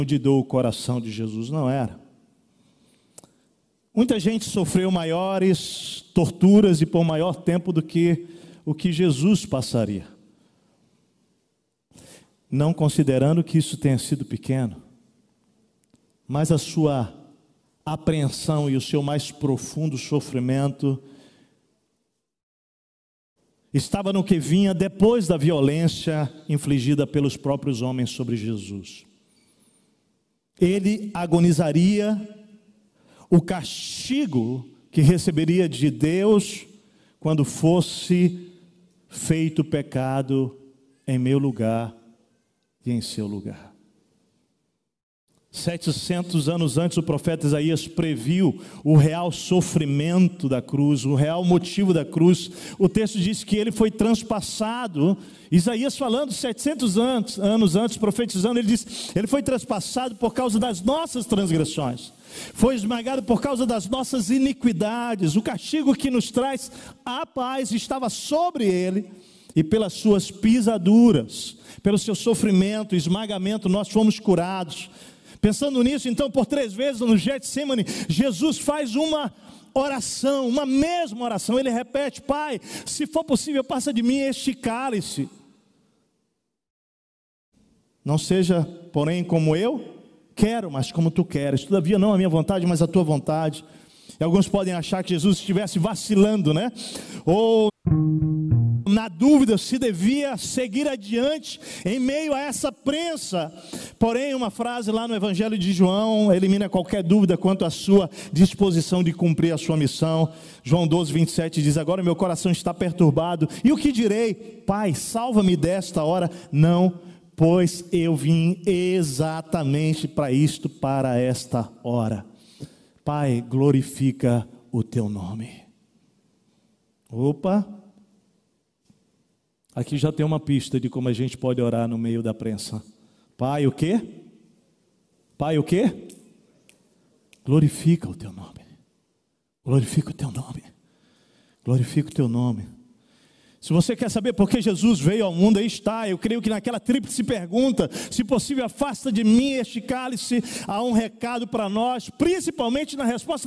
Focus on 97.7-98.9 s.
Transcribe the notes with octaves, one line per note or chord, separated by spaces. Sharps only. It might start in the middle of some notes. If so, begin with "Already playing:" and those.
F3
D#3
D#3
A#2